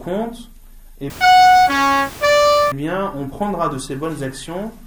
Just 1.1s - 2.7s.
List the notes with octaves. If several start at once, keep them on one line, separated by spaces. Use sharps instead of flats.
F#5
C#4
D5